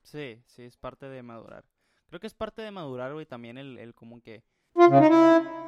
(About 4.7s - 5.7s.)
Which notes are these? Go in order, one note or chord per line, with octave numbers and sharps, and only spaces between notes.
F4
C#3
D#4
E4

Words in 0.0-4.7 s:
Sí, sí, es parte de madurar. Creo que es parte de madurar, güey, también el, el como que,